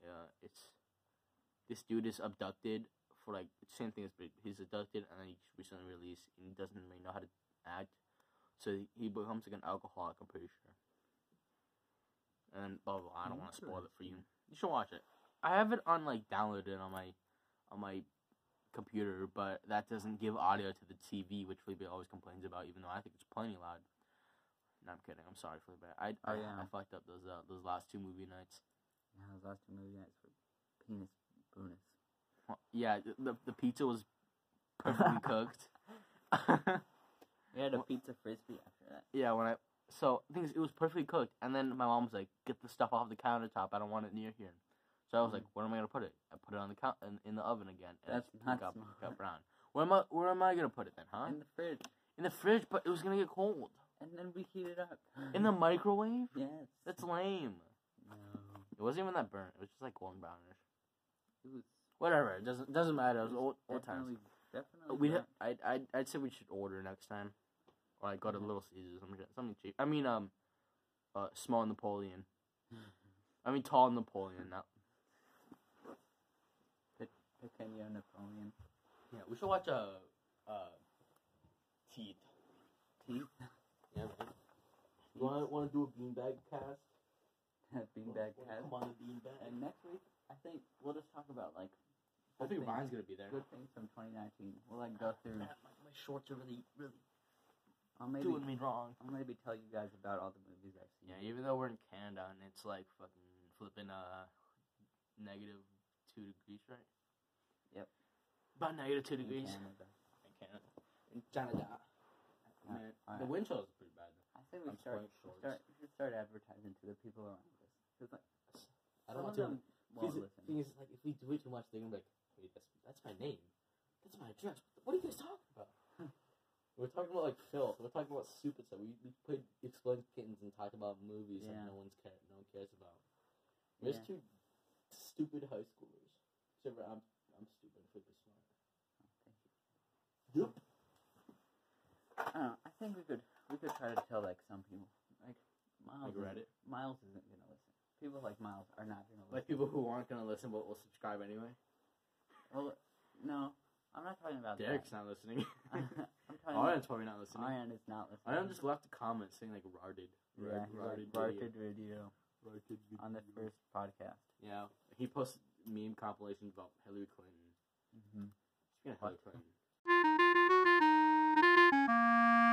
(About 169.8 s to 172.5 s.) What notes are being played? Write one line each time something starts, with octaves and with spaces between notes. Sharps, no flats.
F4
D#4
F4
F4
F#4
F4
D#4
D#4
F4
F4
C#4
A#3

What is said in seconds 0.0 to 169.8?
Uh, it's this dude is abducted for like same thing as Brig. He's abducted and then he's recently released and he doesn't really know how to act, so he, he becomes like an alcoholic. I'm pretty sure. And blah blah. blah. I don't want to spoil it for you. You should watch it. I have it on like downloaded on my on my computer, but that doesn't give audio to the TV, which Felipe always complains about. Even though I think it's plenty loud. No, I'm kidding. I'm sorry, Felipe. I Oh, I, yeah. I fucked up those uh, those last two movie nights. Yeah, those last two movie nights were penis bonus. Well, Yeah, the the pizza was perfectly cooked. We had a pizza frisbee after that. yeah, when I so the thing is, it was perfectly cooked, and then my mom was like, "Get the stuff off the countertop. I don't want it near here." So I was like, "Where am I gonna put it?" I put it on the count in, in the oven again. And That's it not got, smart. got brown. Where am I? Where am I gonna put it then, huh? In the fridge. In the fridge, but it was gonna get cold. And then we heat it up. In the microwave? Yes. That's lame. No. It wasn't even that burnt. It was just like golden brownish. It was Whatever. It doesn't doesn't matter. It was old old definitely, times. definitely. We burnt. I'd, I'd I'd say we should order next time, or like go to Little Caesars, something something cheap. I mean, um, uh, small Napoleon. I mean, tall Napoleon. Not. Pequeño Napoleon. Yeah, we should watch a uh, uh, Teeth. Teeth. Yeah, man. You want want to do a beanbag cast? Beanbag cast. Come on, the beanbag. And next week, I think we'll just talk about like I think good Ryan's gonna be there. good things from 2019. We'll like go through. Man, my, my shorts are really really I'll maybe doing me wrong. I'll maybe tell you guys about all the movies I've seen. Yeah, even though we're in Canada and it's like fucking flipping uh negative two degrees, right? Yep. About negative two in degrees Canada. in Canada. In Canada. Man, all the right. wind chill is pretty bad. I think we I'm start, we start we should start advertising to the people around us. like, I don't want of to. them won't The thing is, like, if we do it too much, they're gonna be like, "Wait, that's that's my name. That's my address. What are you guys talking about?" We're talking about like filth. We're talking about stupid stuff. We we played exploding kittens and talked about movies Yeah. that no one's care, no one cares about. We're just two stupid high schoolers. Except for I'm I'm stupid. Flip is smart. Thank you. Yep. I oh, don't know. I think we could we could try to tell like some people like Miles. Like isn't- Reddit? Miles isn't gonna listen. People like Miles are not gonna listen. Like people who aren't gonna listen but will subscribe anyway. well, no, I'm not talking about Derek's that. not listening. I'm talking Iron's probably not listening. Iron is not listening. Iron just left a comment saying like "rarded." Yeah, rarded, rarded video. Rarded video. On the first podcast. Yeah, he posted meme compilations about Hillary Clinton. Mm-hmm. Speaking of Hillary Clinton,